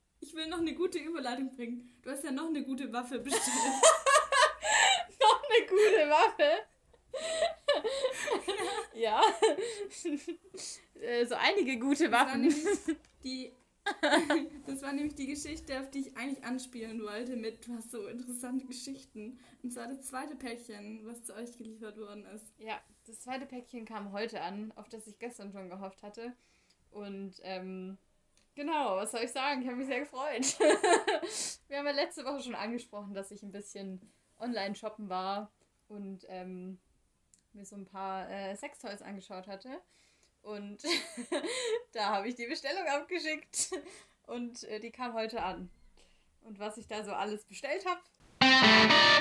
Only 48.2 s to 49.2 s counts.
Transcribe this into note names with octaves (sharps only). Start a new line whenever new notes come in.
C4
G3 A3
D#4 D5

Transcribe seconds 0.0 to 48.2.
Ich will noch eine gute Überleitung bringen. Du hast ja noch eine gute Waffe bestellt. noch eine gute Waffe? ja. Äh, so einige gute Waffen. Das die, das war nämlich die Geschichte, auf die ich eigentlich anspielen wollte mit, du so interessante Geschichten. Und zwar das zweite Päckchen, was zu euch geliefert worden ist. Ja, das zweite Päckchen kam heute an, auf das ich gestern schon gehofft hatte. Und ähm, Genau, was soll ich sagen? Ich habe mich sehr gefreut. Wir haben ja letzte Woche schon angesprochen, dass ich ein bisschen online shoppen war und ähm, mir so ein paar äh, Sextoys angeschaut hatte. Und da habe ich die Bestellung abgeschickt und äh, die kam heute an. Und was ich da so alles bestellt habe,